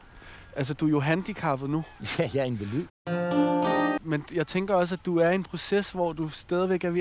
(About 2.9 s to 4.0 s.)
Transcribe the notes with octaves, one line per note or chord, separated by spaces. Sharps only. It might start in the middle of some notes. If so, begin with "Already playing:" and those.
F3
D4
D#4 G4 D#5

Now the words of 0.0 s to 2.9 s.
Altså, du er jo handicappet nu, Ja, jeg er invalid.